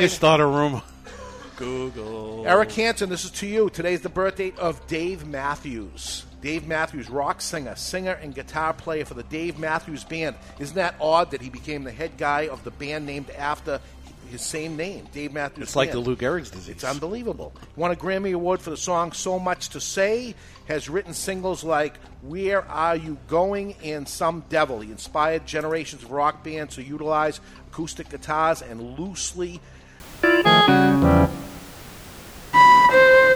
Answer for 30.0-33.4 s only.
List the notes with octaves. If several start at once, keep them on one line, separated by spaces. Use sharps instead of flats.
E4 F4 D5
D#3 F3 A3 G#4
C#3 G3 F#4
E2 E3 F3 G3
B5
C5